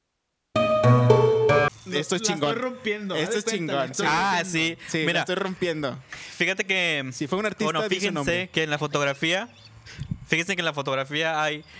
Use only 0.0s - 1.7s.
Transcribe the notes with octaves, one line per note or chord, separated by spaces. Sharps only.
D#5
B2
A4
D3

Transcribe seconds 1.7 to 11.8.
Esto es la chingón. estoy rompiendo. Esto es chingón. estoy. Ah, rompiendo. sí. Sí, la Mira, estoy rompiendo. fíjate que. Si fue un artista, Bueno, fíjense que en la fotografía. Fíjense que en la fotografía hay,